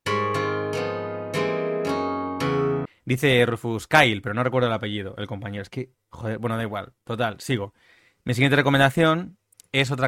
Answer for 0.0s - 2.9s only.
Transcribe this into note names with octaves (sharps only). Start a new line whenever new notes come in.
G#2 G3 A#4 C#5 B5
D#3 C4 F4
F3 B3 D#4
E3 G3 G#3 A#3 C4 D#4
F#2 C#4 D#4
E2 C#3 E4 B4